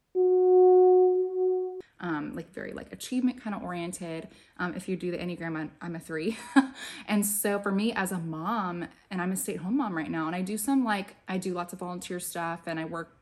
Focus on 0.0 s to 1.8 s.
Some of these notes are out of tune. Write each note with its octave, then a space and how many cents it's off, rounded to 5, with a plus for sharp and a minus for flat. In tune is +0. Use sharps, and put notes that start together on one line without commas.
F#4 -15
F#4 +0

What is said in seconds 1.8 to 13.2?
um, like very like achievement kind of oriented. Um, if you do the Enneagram, I'm, I'm a three. and so for me as a mom, and I'm a stay at home mom right now, and I do some like, I do lots of volunteer stuff and I work